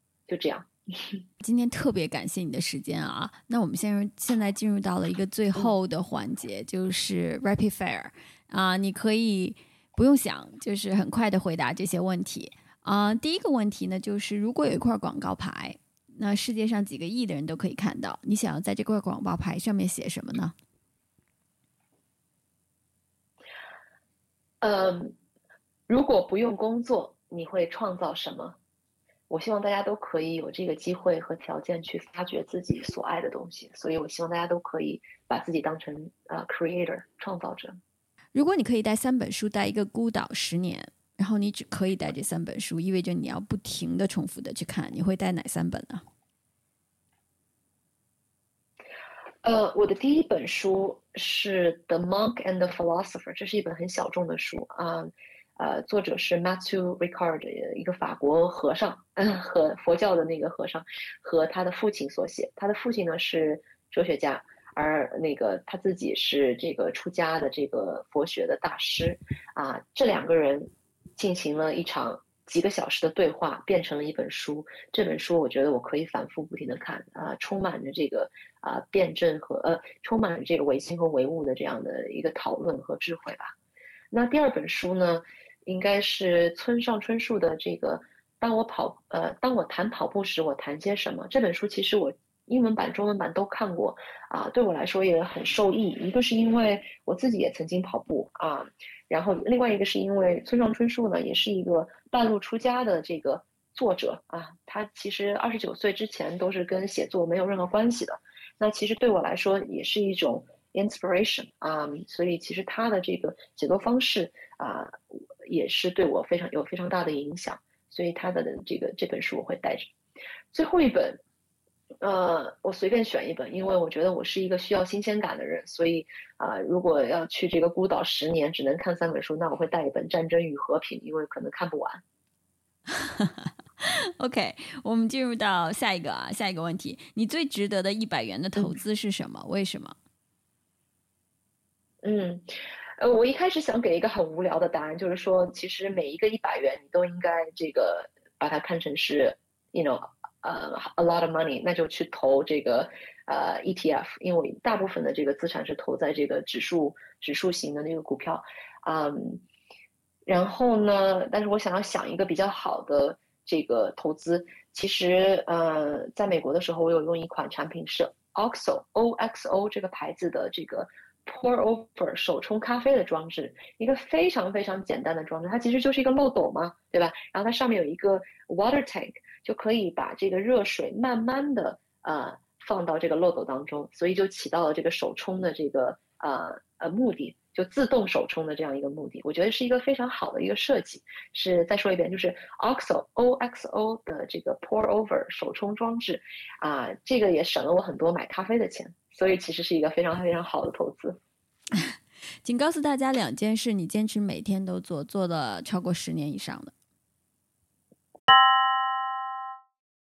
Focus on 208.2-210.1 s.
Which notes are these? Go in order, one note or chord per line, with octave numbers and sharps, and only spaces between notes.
G5 C6 E6 G#6 A#6 F#7